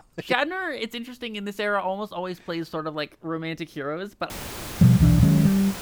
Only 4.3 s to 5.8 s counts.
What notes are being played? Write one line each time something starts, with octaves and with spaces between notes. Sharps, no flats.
B2 F3 G3
D#1 B1 E3 D4
D#3 F#3 G#3 C#4
G3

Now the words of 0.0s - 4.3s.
Shatner, it's interesting in this era, almost always plays sort of like romantic heroes, but